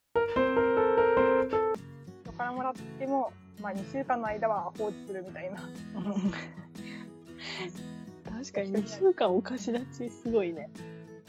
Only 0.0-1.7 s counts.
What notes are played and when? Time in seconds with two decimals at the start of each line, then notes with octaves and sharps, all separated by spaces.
0.15 A#4
0.36 C4 C5
0.56 A#4
0.77 A4
0.97 A#4
1.17 C4 C5
1.53 A4